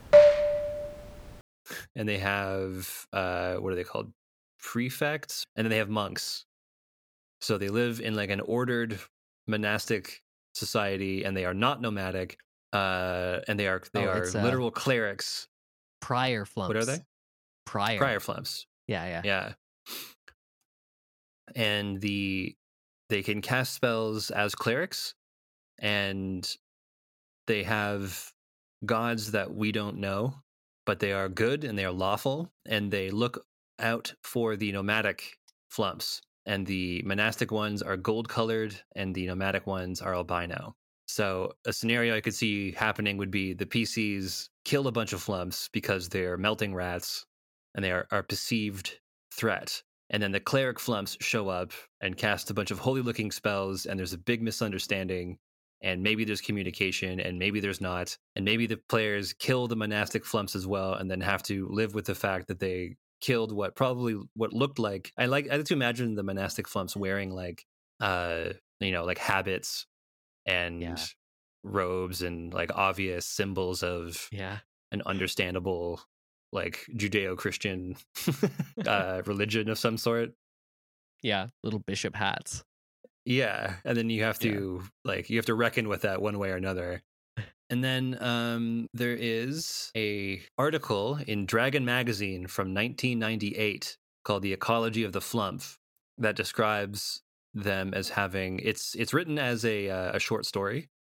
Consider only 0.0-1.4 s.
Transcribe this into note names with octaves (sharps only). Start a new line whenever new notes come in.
D5